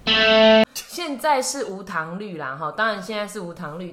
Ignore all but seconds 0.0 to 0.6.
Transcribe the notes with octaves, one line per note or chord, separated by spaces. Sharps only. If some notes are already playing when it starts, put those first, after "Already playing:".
A3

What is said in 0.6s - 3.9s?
现在是无糖绿啦，哈，当然现在是无糖绿。